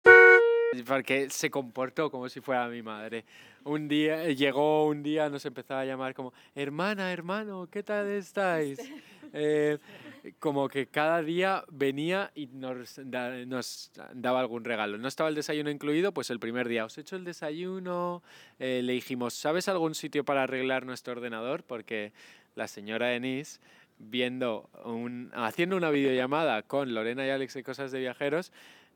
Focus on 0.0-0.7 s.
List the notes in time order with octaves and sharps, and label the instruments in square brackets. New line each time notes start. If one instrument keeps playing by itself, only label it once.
[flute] F#4 [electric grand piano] A#4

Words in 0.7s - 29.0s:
Porque se comportó como si fuera mi madre. Un día, eh, llegó un día, nos empezaba a llamar como, hermana, hermano, ¿qué tal estáis? Eh, como que cada día venía y nos, da- nos daba algún regalo. No estaba el desayuno incluido, pues el primer día, os he hecho el desayuno, eh, le dijimos, ¿sabes algún sitio para arreglar nuestro ordenador? Porque la señora Denise viendo un, haciendo una videollamada con Lorena y Alex de Cosas de Viajeros,